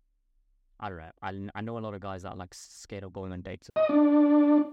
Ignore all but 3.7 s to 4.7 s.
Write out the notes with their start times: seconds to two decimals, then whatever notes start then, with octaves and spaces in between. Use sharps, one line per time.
3.76 D#5
3.89 D4